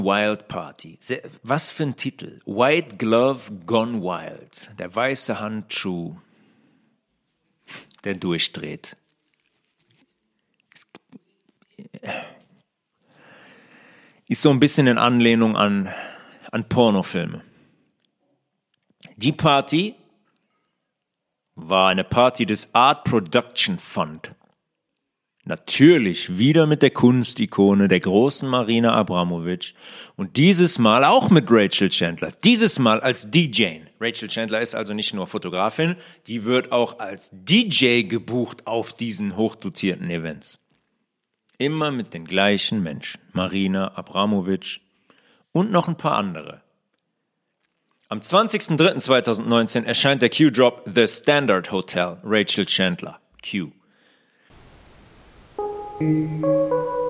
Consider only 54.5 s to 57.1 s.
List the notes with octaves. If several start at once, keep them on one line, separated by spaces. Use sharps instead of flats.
G#4
D#3
C#5
B4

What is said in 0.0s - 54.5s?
Wild Party. Was für ein Titel. White Glove Gone Wild. Der weiße Handschuh, der durchdreht. Ist so ein bisschen in Anlehnung an, an Pornofilme. Die Party war eine Party des Art Production Fund. Natürlich wieder mit der Kunstikone der großen Marina Abramovic und dieses Mal auch mit Rachel Chandler. Dieses Mal als DJ. Rachel Chandler ist also nicht nur Fotografin, die wird auch als DJ gebucht auf diesen hochdotierten Events. Immer mit den gleichen Menschen. Marina Abramovic und noch ein paar andere. Am 20.03.2019 erscheint der Q-Drop The Standard Hotel, Rachel Chandler. Q.